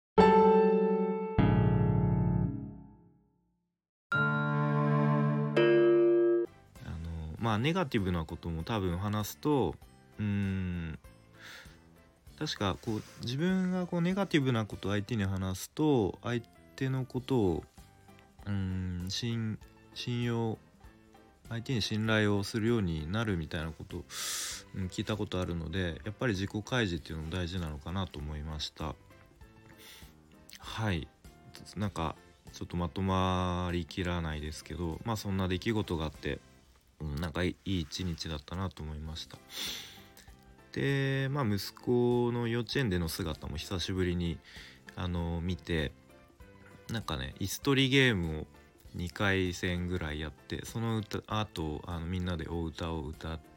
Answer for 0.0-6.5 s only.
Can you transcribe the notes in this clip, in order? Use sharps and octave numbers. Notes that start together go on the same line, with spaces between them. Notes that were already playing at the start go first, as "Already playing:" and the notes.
F#3 G3 A4 A5
A#1 G#2 C#3
D3 A3 F6
F4 A#4 D5